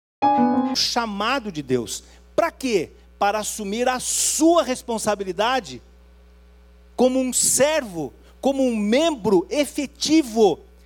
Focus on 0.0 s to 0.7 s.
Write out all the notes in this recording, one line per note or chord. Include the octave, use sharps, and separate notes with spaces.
D4 G#5
B3
C4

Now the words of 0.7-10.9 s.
chamado de Deus. Para quê? Para assumir a sua responsabilidade como um servo, como um membro efetivo